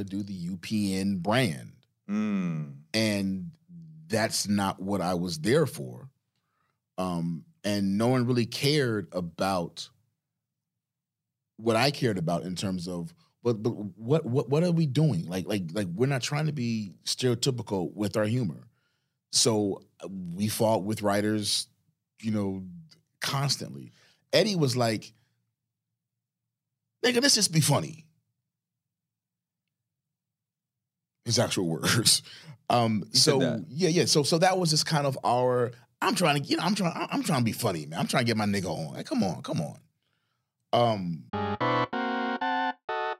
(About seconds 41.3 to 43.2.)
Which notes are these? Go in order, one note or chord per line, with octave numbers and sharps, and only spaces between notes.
G2 G#3
B2 D4 E4 B4 C5 C#6
A#3 C4 F#4
C4 F#5 A5
F#4 A4 D#5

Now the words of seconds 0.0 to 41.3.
to do the UPN brand, Mm. and that's not what I was there for. Um, and no one really cared about what I cared about in terms of but but what what what are we doing? Like like like we're not trying to be stereotypical with our humor. So uh, we fought with writers, you know, constantly. Eddie was like, "Nigga, let's just be funny." His actual words. Um, He so yeah, yeah. So so that was just kind of our. I'm trying to, you know, I'm trying, I'm trying to be funny, man. I'm trying to get my nigga on. Like, come on, come on. Um,